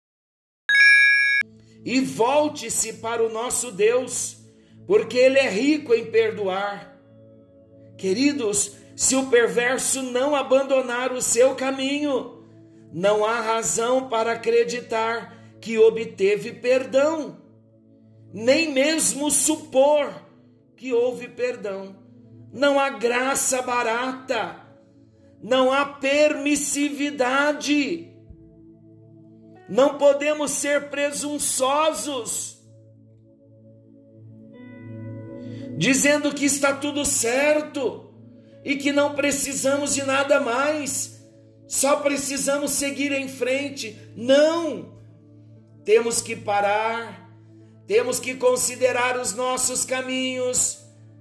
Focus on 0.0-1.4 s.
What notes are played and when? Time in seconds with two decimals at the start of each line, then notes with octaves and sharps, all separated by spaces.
0.69 G#6
0.75 C#7
0.80 D7